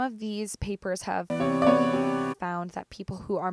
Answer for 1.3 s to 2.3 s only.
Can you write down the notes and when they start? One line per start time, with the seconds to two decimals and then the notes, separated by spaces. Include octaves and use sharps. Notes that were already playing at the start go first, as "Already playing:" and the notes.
Already playing: E3 B3 D5
1.39 C3 C#5
1.62 D5
1.66 B3 C#5
1.93 C3